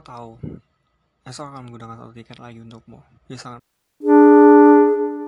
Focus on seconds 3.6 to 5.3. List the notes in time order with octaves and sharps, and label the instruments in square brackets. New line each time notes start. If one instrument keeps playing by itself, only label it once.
[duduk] D4 [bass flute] G#4